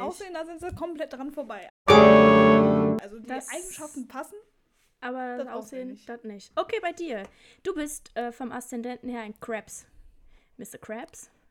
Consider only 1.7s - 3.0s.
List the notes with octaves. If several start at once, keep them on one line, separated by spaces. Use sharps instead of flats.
F#2 D3 G3 A3 G#4 C#5 D6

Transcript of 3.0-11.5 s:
Also die Das- Eigenschaften passen. Aber das Aussehen, nicht. das nicht. Okay, bei dir. Du bist äh, vom Aszendenten her ein Krabs. Mr. Krabs.